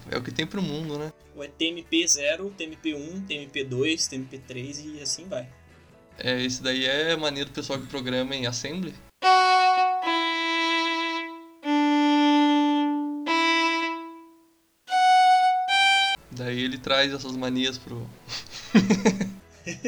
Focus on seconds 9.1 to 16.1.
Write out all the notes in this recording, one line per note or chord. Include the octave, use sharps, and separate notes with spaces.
F#4
E4
D4
E4
F#5
G5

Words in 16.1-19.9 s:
Daí ele traz essas manias pro.